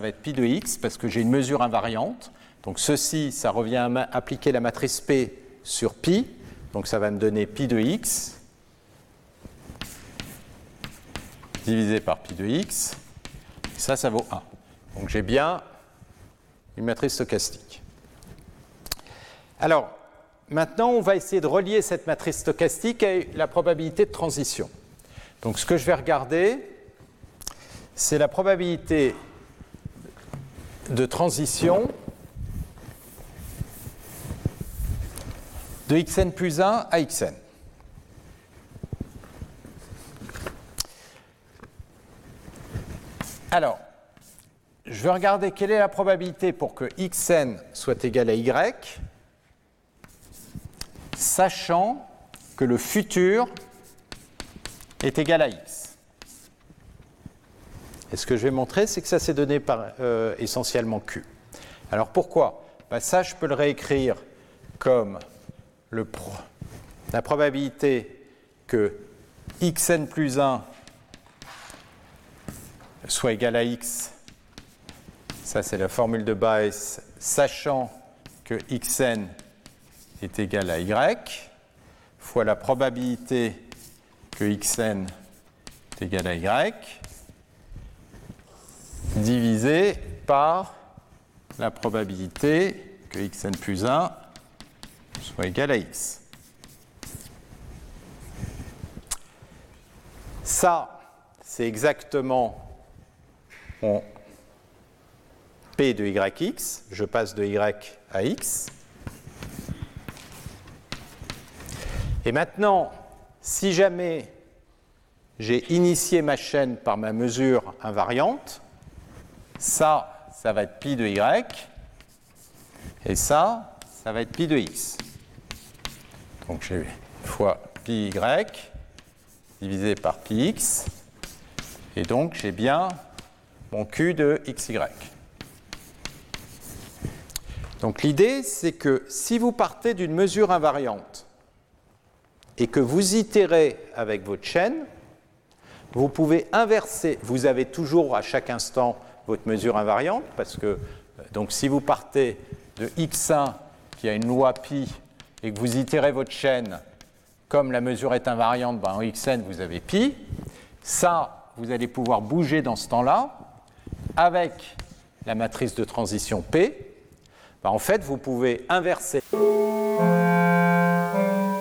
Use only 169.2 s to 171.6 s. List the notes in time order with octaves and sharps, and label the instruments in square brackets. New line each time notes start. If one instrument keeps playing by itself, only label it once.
[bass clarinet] A3 [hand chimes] G#4
[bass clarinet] F3
G3